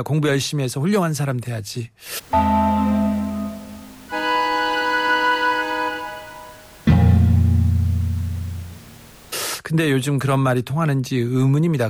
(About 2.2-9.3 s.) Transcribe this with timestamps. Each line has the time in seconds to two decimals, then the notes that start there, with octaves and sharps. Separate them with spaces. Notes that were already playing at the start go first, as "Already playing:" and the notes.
2.33 E2 G#3 C4 E5 A5 D#6
4.12 D#4 B4 G#5 B5 F#6
6.87 F2 A#2 D#3 A3